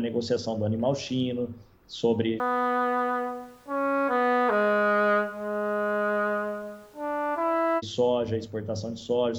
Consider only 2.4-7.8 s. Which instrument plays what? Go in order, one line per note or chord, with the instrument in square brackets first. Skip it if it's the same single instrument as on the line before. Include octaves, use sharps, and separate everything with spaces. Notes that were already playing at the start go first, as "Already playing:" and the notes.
Already playing: [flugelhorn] B3
C#4
B3
G#3
G#3
D4
E4